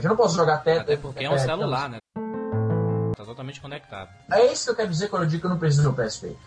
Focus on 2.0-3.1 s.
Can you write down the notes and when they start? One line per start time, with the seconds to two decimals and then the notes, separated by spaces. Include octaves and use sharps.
2.16 A3
2.33 C4
2.52 A2
2.70 E3
2.88 C4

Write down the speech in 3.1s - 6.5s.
Tá totalmente conectado. é isso que eu quero dizer quando eu digo que eu não preciso do PSP.